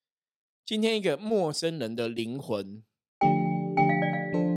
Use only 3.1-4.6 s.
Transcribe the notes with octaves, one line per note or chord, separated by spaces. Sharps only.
D3 F3 A3 D4 G4 G5
D3 F3 A3 D4 G4 G5
F5
D5
F5
F3 D4 A4 C5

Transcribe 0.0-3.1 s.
：“今天一个陌生人的灵魂